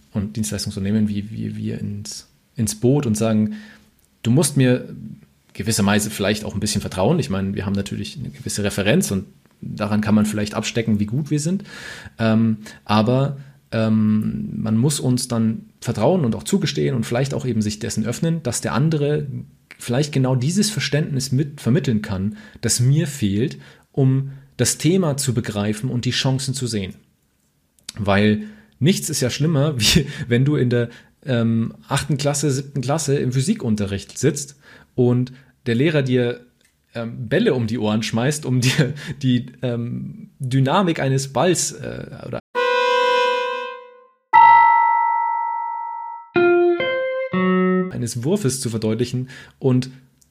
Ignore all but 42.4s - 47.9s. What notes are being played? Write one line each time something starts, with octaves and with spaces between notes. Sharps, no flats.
B4 C5
A5 A#5 E6 B6
F4
C5
F#3